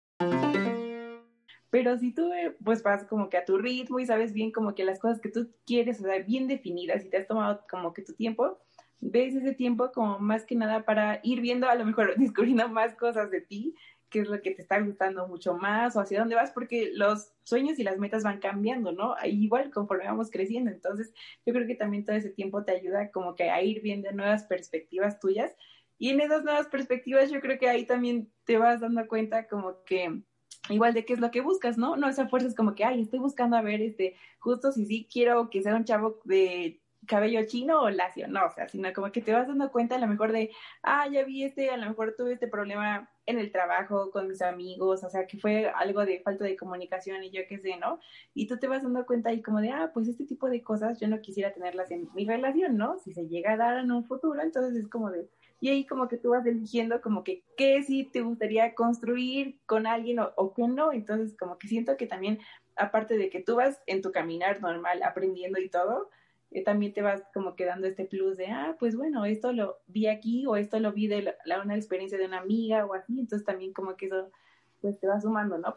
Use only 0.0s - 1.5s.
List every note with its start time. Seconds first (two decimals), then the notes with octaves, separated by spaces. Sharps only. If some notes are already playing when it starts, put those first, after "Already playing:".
0.20 F3
0.31 C3
0.43 D4
0.54 G3
0.65 A#3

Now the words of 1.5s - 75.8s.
Pero si tú eh, pues vas como que a tu ritmo y sabes bien como que las cosas que tú quieres, o sea, bien definidas y te has tomado como que tu tiempo, ves ese tiempo como más que nada para ir viendo, a lo mejor descubriendo más cosas de ti, qué es lo que te está gustando mucho más o hacia dónde vas, porque los sueños y las metas van cambiando, ¿no? Igual conforme vamos creciendo. Entonces, yo creo que también todo ese tiempo te ayuda como que a ir viendo nuevas perspectivas tuyas. Y en esas nuevas perspectivas, yo creo que ahí también te vas dando cuenta como que igual de qué es lo que buscas, ¿no? No esa fuerza es como que, ay, estoy buscando a ver, este, justo si sí quiero que sea un chavo de cabello chino o lacio, no, o sea, sino como que te vas dando cuenta a lo mejor de, ah, ya vi este, a lo mejor tuve este problema en el trabajo con mis amigos, o sea, que fue algo de falta de comunicación y yo qué sé, ¿no? Y tú te vas dando cuenta y como de, ah, pues este tipo de cosas yo no quisiera tenerlas en mi relación, ¿no? Si se llega a dar en un futuro, entonces es como de, y ahí como que tú vas eligiendo como que qué sí te gustaría construir con alguien o, o qué no, entonces como que siento que también, aparte de que tú vas en tu caminar normal aprendiendo y todo, también te vas como quedando este plus de, ah, pues bueno, esto lo vi aquí o esto lo vi de la, una experiencia de una amiga o así, entonces también como que eso pues te va sumando, ¿no?